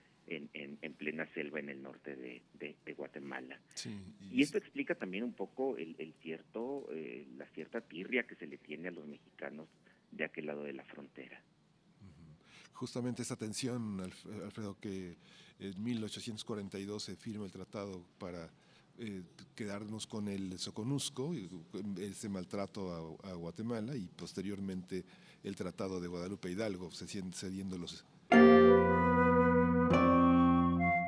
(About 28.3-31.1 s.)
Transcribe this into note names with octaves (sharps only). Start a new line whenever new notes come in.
F2 A#3 G4 F5 A6
B4
B3
F2 C4 D5 C#6
F5